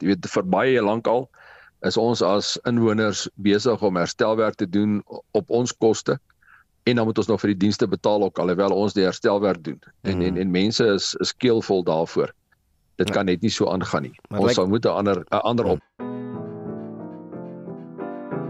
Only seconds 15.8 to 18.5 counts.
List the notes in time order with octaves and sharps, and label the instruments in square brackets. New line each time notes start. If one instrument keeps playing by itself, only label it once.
[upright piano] B2 G#3 B3
A2 E3 G#3
A2 E3 A3 D4 F#4
F3 A#3 D#4
C3 F3 A3 D4
E3 G3 B3
G3 B3 D4 F4
C#3 E3 G3 B3